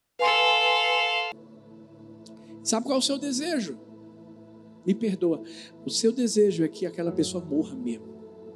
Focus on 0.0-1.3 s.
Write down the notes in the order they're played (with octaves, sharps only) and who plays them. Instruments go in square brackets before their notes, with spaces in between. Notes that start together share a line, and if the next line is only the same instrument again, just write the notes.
[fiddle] A4 F5 [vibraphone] B4 G#5 C6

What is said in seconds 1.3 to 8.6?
Sabe qual é o seu desejo? Me perdoa. O seu desejo é que aquela pessoa morra mesmo.